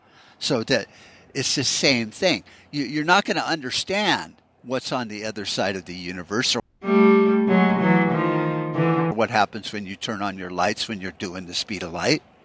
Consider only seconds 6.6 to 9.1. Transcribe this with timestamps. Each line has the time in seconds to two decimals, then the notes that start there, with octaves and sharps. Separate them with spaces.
6.84 G3 A3
7.48 F#3 G#3
7.80 E3 F#3
8.10 D#3 F3
8.74 D3 E3